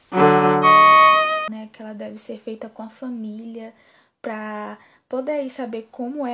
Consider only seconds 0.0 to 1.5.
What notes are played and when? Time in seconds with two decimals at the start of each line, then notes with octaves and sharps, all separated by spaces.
0.13 D3 F#3
0.64 D#5 C#6